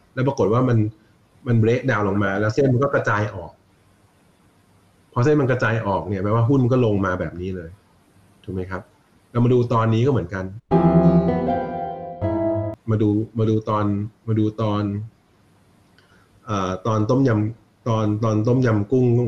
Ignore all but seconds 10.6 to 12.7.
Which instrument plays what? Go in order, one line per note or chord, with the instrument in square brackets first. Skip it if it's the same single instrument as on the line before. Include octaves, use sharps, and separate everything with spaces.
[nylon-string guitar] D#2 E3 F3 C4 G4 G#5
B3
C5 F5 G5
G#2 E4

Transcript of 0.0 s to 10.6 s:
แล้วปรากฏว่ามัน มัน break down ลงมา แล้วเส้นมันก็กระจายออก พอเส้นมันกระจายออกเนี่ยแปลว่าหุ้นมันก็ลงมาแบบนี้เลยถูกไหมครับเรามาดูตอนนี้ก็เหมือนกัน